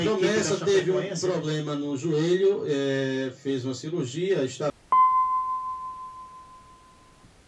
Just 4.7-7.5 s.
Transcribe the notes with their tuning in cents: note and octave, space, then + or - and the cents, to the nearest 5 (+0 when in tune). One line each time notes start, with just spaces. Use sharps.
C6 -30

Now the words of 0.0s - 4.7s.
grande promessa, teve um problema no joelho, é, fez uma cirurgia, está